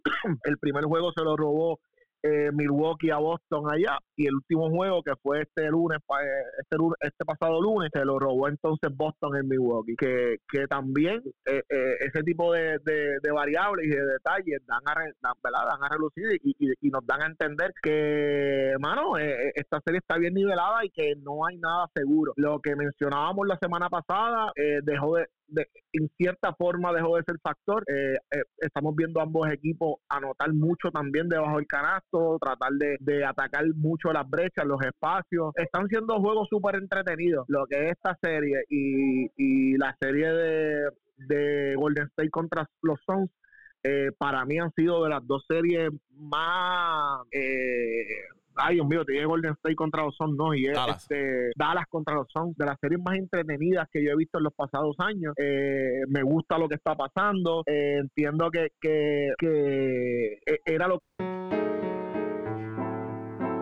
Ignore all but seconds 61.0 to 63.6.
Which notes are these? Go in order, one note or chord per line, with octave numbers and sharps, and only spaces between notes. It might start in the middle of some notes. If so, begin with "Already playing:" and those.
F#3
A3 D#4 G#4
F#3
A3 D#4 G#4
A2
F#3 C4 E4 A4
A2
F#3 C4 E4 A4